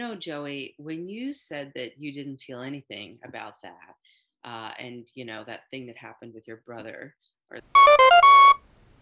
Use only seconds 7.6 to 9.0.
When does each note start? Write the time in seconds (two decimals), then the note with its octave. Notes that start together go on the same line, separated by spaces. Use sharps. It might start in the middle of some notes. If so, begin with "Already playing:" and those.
7.75 C#6
7.87 D5
7.99 C5
8.11 F5
8.23 C#6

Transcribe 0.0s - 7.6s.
know joey when you said that you didn't feel anything about that uh, and you know that thing that happened with your brother or